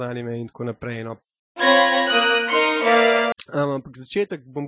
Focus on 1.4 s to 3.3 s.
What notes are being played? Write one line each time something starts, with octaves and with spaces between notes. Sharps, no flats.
C4 F4 C#5 B5 G#6 A#6
A#3 A#4 D#6 F#6
D#4 A#4 C6 F6 C#7
A#3 B4 D5 E5 F5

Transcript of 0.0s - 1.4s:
anime in tako naprej. No.